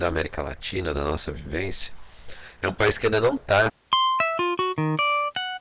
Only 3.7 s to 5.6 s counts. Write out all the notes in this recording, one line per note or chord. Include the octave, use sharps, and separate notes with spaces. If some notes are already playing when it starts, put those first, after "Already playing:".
C6
E5
F4
F#4
D#3
D5
F#5